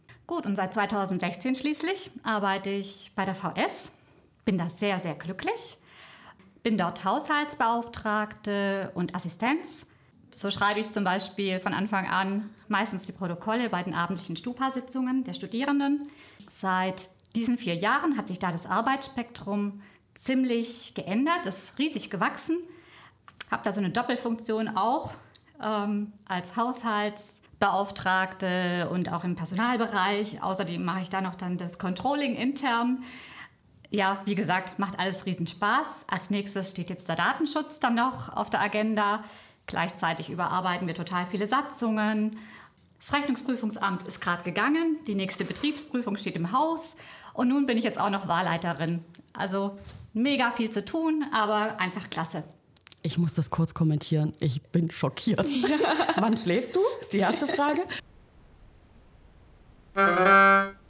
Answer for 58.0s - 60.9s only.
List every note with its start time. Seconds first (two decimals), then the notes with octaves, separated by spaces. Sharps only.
59.97 G3
60.06 F3
60.16 F#3
60.25 G3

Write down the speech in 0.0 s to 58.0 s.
Gut, und seit 2016 schließlich arbeite ich bei der VS, bin da sehr, sehr glücklich, bin dort Haushaltsbeauftragte und Assistenz so schreibe ich zum Beispiel von Anfang an meistens die Protokolle bei den abendlichen Stupa-Sitzungen der Studierenden. Seit diesen vier Jahren hat sich da das Arbeitsspektrum ziemlich geändert, ist riesig gewachsen. Habe da so eine Doppelfunktion auch ähm, als Haushaltsbeauftragte und auch im Personalbereich. Außerdem mache ich da noch dann das Controlling intern. Ja, wie gesagt, macht alles riesen Spaß. Als nächstes steht jetzt der Datenschutz dann noch auf der Agenda. Gleichzeitig überarbeiten wir total viele Satzungen. Das Rechnungsprüfungsamt ist gerade gegangen, die nächste Betriebsprüfung steht im Haus und nun bin ich jetzt auch noch Wahlleiterin. Also mega viel zu tun, aber einfach klasse. Ich muss das kurz kommentieren. Ich bin schockiert. Wann schläfst du? Ist die erste Frage.